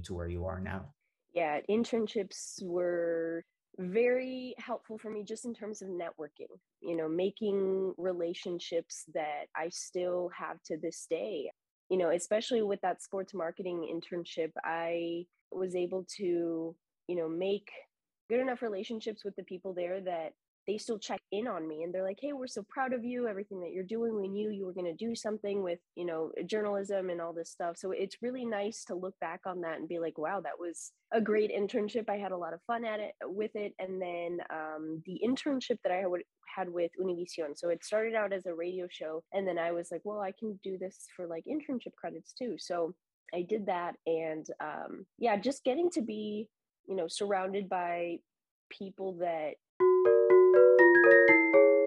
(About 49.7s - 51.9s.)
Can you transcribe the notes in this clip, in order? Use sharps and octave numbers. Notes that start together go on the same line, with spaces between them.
F#4
A#4 D5
F#4
B4 D5
F4 A#6
G#6
A#4 C#5
A#6
E4 C7
G#4 C#5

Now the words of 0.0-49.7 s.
to where you are now? Yeah internships were very helpful for me just in terms of networking you know making relationships that i still have to this day. You know especially with that sports marketing internship i was able to you know make good enough relationships with the people there that they still check in on me and they're like hey we're so proud of you everything that you're doing we knew you were going to do something with you know journalism and all this stuff. So it's really nice to look back on that and be like wow that was a great internship i had a lot of fun at it with it. And then um, the internship that i would, had with univision. So it started out as a radio show and then i was like well i can do this for like internship credits too. So i did that and um, yeah just getting to be you know surrounded by people that